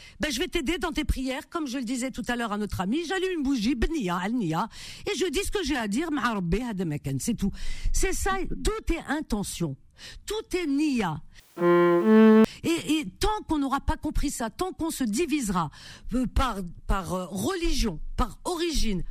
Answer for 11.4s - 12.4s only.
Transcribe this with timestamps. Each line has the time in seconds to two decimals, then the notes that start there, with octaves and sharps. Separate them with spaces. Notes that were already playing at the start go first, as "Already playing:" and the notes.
11.59 F3
12.04 A3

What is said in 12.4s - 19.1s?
Et, tant qu'on n'aura pas compris ça, tant qu'on se divisera euh, par par euh, religion, par origine.